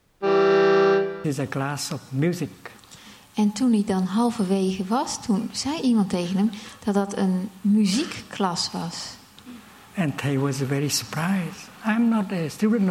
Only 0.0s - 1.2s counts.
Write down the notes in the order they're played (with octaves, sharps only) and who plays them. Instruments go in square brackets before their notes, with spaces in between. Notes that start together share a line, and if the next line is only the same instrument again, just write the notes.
[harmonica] E3 G3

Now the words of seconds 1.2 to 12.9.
is a class of music. En toen hij dan halverwege was, toen zei iemand tegen hem dat dat een muziekklas was. And he was very surprised. I'm not a student